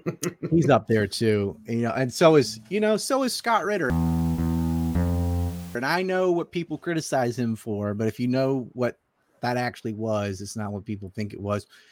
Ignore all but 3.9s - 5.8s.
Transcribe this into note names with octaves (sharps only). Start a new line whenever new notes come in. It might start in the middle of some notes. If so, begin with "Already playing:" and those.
Already playing: E2
E2
F2